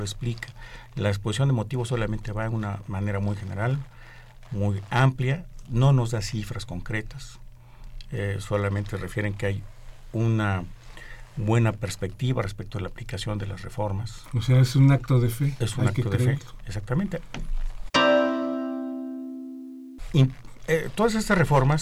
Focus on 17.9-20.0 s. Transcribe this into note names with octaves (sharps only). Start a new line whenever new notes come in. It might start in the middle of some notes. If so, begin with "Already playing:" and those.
C4 E4 G4 D5 A#5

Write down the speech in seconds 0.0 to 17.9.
explica. La exposición de motivos solamente va de una manera muy general, muy amplia, no nos da cifras concretas, eh, solamente refieren que hay una buena perspectiva respecto a la aplicación de las reformas. O sea, es un acto de fe. Es un acto de fe, exactamente.